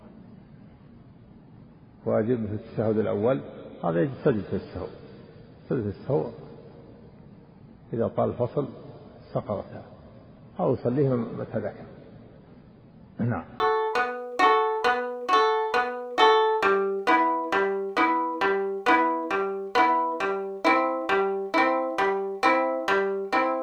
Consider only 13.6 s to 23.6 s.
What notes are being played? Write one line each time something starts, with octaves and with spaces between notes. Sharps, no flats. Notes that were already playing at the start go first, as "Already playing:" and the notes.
Already playing: F#4 A4
B3
F#4 A4
B3
F#4 A4
B3
F#4 A4
G3
B3 E4
G3
B3 E4
G3
B3 E4
G3
B3 E4
G3
C4 E4
G3
C4 E4
G3
C4 E4
G3
C4 E4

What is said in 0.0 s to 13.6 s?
واجب في التشهد الأول. هذا يجب سجد في السهو. سجد في السهو. إذا طال الفصل سقطت أو يصليه متى ذكر نعم